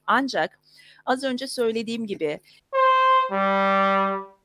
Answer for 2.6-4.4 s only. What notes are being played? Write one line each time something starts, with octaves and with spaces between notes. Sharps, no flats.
C5
G3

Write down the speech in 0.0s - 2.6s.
Ancak az önce söylediğim gibi